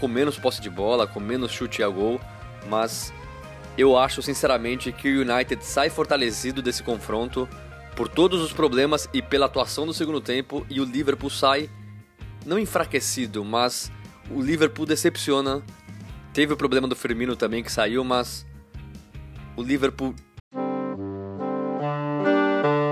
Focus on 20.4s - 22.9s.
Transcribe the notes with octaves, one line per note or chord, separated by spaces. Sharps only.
D3 G3 C4
G2
D3 G3 C4
D3
G3 A#3 D4 G4
D3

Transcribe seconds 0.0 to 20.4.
com menos posse de bola, com menos chute a gol, mas eu acho sinceramente que o United sai fortalecido desse confronto por todos os problemas e pela atuação do segundo tempo, e o Liverpool sai não enfraquecido, mas o Liverpool decepciona. Teve o problema do Firmino também que saiu, mas o Liverpool